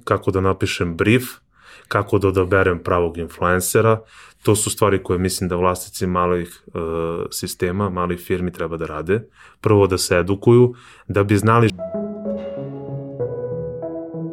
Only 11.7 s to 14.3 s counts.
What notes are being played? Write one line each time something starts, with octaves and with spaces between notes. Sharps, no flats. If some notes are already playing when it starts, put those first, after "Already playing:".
Already playing: F#2
E5
G#3
G#3 C#5
C#3
G#4
C#3
B2 B4
E2
E4
E3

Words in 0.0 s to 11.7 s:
kako da napišem brief, kako da odaberem pravog influencera, to su stvari koje mislim da vlasnici malih uh, sistema, malih firmi treba da rade. Prvo da se edukuju, da bi znali